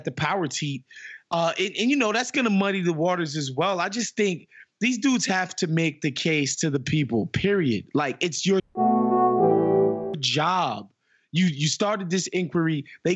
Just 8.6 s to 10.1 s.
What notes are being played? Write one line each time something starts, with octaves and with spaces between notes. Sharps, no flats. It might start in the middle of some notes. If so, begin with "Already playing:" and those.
B2 A3 F#4
F#4
A2 E3 G3 G4